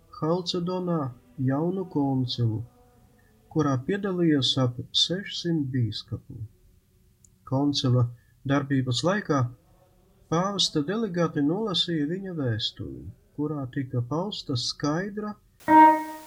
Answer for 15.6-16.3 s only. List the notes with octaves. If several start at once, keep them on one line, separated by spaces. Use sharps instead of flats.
D#4